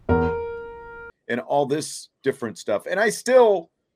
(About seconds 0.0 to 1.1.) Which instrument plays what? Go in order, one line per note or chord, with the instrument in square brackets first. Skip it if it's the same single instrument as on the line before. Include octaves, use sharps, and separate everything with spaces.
[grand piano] E2 [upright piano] A#4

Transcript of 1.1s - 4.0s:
and all this different stuff. And I still,